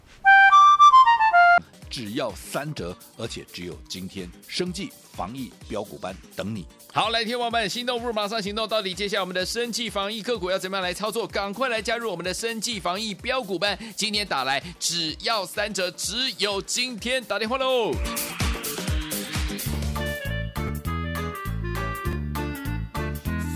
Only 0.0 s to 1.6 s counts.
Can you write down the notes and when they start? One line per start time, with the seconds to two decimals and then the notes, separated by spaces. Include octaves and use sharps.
0.25 G5
0.51 D6
0.79 D6
0.92 C6
1.05 A#5
1.19 A5
1.33 F5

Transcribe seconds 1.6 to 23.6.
嗯、只要三折，而且只有今天生计防疫标股班等你。好，来，听友们，心动不如马上行动。到底接下来我们的生技防疫个股要怎么样来操作？赶快来加入我们的生技防疫标股班。今天打来只要三折，只有今天打电话喽。